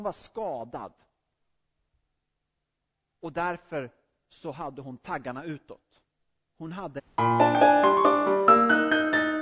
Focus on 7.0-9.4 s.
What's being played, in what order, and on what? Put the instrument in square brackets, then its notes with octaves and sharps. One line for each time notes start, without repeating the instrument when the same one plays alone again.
[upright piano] A#2 B5
D4 A5
G5
D4 G#5
G3 C6
C#6
D4 D6
G3
A#3 E6
D#4 F#6
D#4 G6
D#4 A6